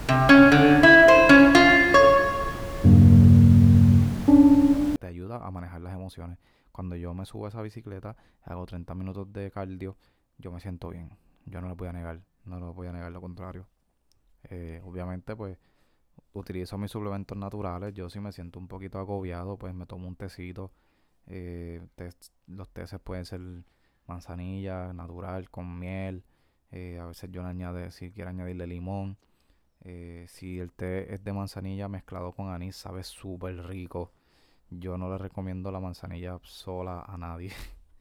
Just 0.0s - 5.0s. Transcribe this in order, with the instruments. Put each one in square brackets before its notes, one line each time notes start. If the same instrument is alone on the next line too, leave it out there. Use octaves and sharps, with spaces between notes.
[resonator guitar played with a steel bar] C3
C#4
D3
E4
C5
C#4
F4
C#5
[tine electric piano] E2 G2 C#3 F#3 A#3
C#4 D4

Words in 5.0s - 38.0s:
te ayuda a manejar las emociones. Cuando yo me subo a esa bicicleta, hago 30 minutos de cardio, yo me siento bien. Yo no lo voy a negar, no lo voy a negar lo contrario. Eh, obviamente, pues utilizo mis suplementos naturales. Yo si me siento un poquito agobiado, pues me tomo un tecito. Eh, los teces pueden ser manzanilla, natural, con miel. Eh, a veces yo le añade, si quiero añadirle limón. Eh, si el té es de manzanilla mezclado con anís, sabe súper rico. Yo no le recomiendo la manzanilla sola a nadie.